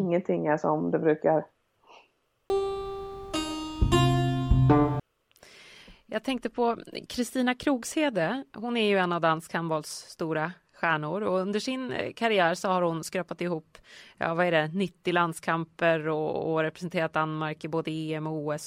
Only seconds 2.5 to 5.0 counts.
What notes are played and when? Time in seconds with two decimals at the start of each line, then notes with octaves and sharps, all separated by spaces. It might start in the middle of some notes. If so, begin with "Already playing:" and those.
Already playing: G4
3.34 D#4
3.81 B2
3.91 C3 F4
4.50 C3
4.69 D3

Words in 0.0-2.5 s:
Ingenting är som det brukar.